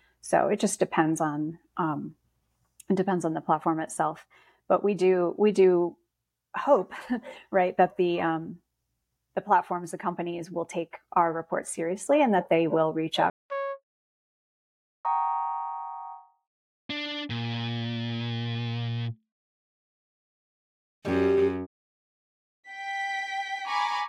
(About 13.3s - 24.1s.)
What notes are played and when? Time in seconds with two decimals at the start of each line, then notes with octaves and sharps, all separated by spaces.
13.51 C#5
15.05 F#5 G5 A#5 C#6 D#6
16.90 D4
17.30 A#2
21.05 F#2 G3 G4
22.68 G5 B6
23.67 G#5 A#5 B5 C#6 D6